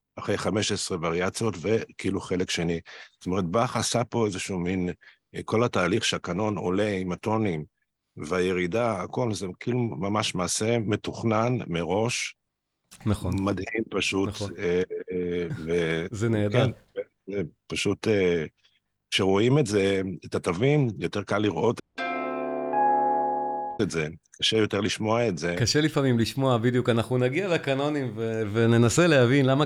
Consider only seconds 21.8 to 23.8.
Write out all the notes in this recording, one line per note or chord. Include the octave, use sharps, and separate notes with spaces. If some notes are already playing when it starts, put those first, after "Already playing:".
D2 C4 F4
G#5